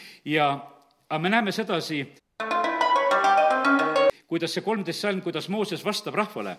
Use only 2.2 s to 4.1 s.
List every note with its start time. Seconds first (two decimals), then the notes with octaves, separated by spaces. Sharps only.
2.40 A3
2.51 F4
2.64 E4
2.81 B5
2.96 C#5
3.11 G3
3.24 G4
3.37 D#5
3.50 C4
3.65 C#4
3.79 D#3
3.96 C#5